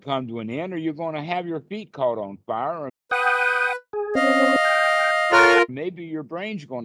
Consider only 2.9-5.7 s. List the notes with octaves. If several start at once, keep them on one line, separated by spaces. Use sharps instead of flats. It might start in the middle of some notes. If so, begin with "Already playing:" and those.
B4 F#5 G5 D#6
G#4
C4 C#4 D#5 F5
G5
F4 A4 A#4 C#5 F#5 A5 F6